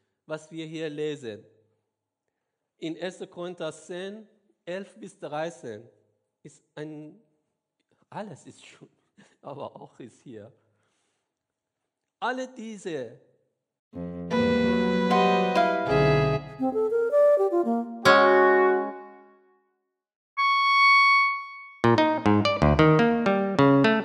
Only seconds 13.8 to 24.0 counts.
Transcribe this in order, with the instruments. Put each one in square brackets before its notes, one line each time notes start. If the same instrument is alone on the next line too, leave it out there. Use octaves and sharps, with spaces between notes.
[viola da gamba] F2
[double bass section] E2 G#2 [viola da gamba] G3 A#3 [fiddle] B4
[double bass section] F#3
[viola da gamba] G3 G4 D#5 [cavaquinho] C5 F#5
[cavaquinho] E4 F5
[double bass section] B1 D3 [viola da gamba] C4 D#4 [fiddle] G#4 E5
[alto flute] C4
A4
A#4
D5
G4
F4
A#3
[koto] G#3 C#4 [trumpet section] F#4
[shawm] C#6
[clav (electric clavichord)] A#2
D#4
G#2
D5
D2
D#3
A#3
G3
C#3
A3